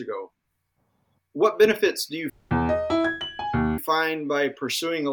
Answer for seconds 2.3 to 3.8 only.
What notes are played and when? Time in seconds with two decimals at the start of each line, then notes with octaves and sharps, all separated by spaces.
2.51 E2
2.69 D#5
2.90 E4
3.04 G#6
3.21 F#7
3.39 G#5
3.53 D#2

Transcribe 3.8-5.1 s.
find by pursuing a